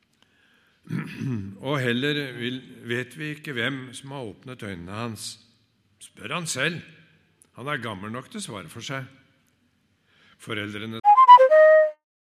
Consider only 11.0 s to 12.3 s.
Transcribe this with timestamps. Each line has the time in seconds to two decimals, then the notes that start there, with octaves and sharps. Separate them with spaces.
11.05 G#5
11.16 C6
11.27 B5
11.39 C5
11.50 D#5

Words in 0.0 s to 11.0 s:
Og heller vet vi ikke hvem som har åpnet øynene hans. Spør han selv. Han er gammel nok til å svare for seg. Foreldrene